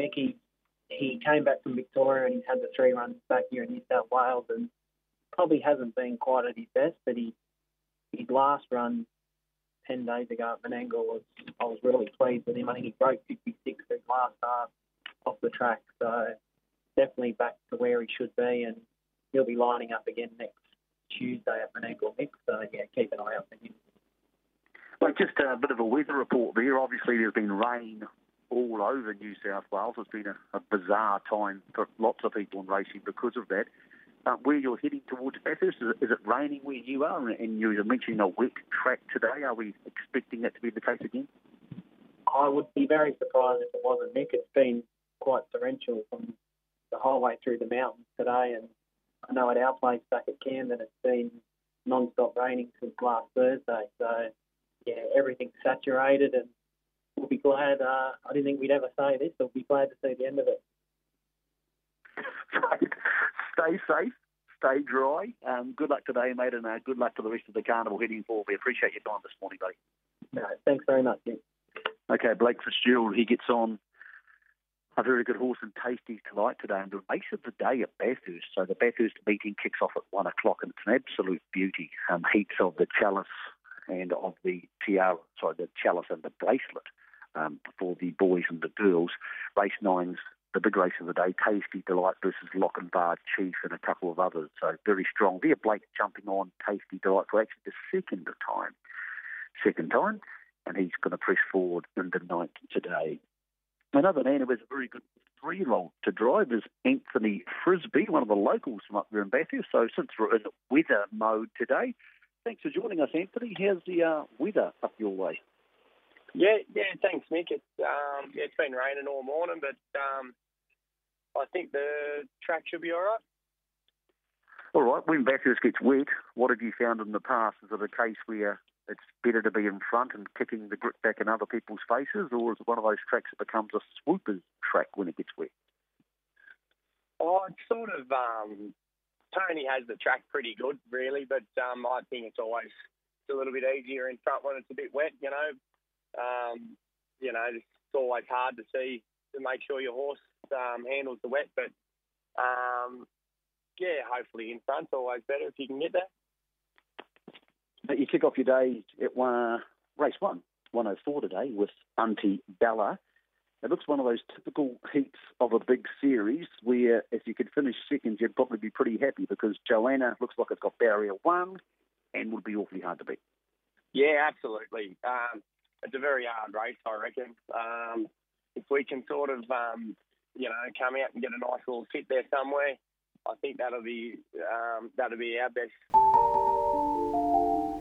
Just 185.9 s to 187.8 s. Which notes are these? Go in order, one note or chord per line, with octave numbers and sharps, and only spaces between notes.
G4 A5
A#4 D5 A#5
G4 A5
A#5
A#4 D5
D4
F4 A4
D4 F5
F4 A4 G5
D#4